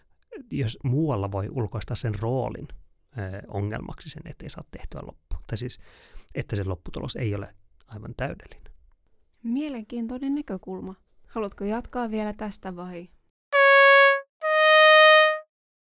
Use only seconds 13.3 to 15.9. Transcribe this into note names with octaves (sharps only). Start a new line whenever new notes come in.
C#5
D#5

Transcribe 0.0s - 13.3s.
jos muualla voi ulkoistaa sen roolin ongelmaksi sen, ettei saa tehtyä loppuun. Tai siis, että se lopputulos ei ole aivan täydellinen. Mielenkiintoinen näkökulma. Haluatko jatkaa vielä tästä vai